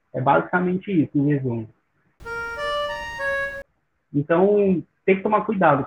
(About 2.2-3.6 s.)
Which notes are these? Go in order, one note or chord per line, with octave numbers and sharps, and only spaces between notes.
A#4
D5
A#5
C#5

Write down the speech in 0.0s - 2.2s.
É basicamente isso, em resumo.